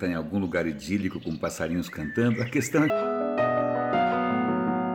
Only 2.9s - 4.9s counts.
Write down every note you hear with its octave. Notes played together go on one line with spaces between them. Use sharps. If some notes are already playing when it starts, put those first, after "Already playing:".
Already playing: G#3 E5
B3
D4
B2 D#5
D4
B3
F#3 F5
B3
A2
F#3
F#3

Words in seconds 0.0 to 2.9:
está em algum lugar idílico com passarinhos cantando. A questão é